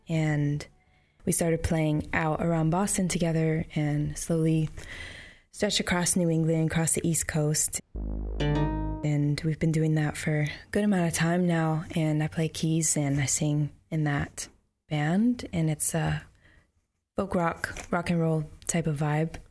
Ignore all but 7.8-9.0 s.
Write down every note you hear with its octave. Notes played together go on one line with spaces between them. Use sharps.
G#1
D3 D5
D#4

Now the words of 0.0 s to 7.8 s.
And we started playing out around Boston together and slowly stretched across New England, across the East Coast.